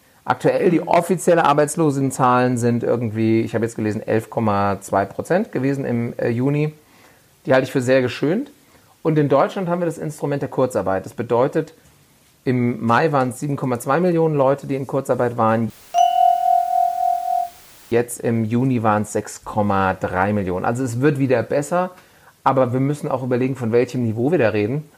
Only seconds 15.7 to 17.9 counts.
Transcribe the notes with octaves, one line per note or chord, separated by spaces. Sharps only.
F5 F#5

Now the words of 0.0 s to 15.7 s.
Aktuell die offizielle Arbeitslosenzahlen sind irgendwie, ich habe jetzt gelesen, 11,2 Prozent gewesen im äh, Juni. Die halte ich für sehr geschönt. Und in Deutschland haben wir das Instrument der Kurzarbeit. Das bedeutet, im Mai waren es 7,2 Millionen Leute, die in Kurzarbeit waren.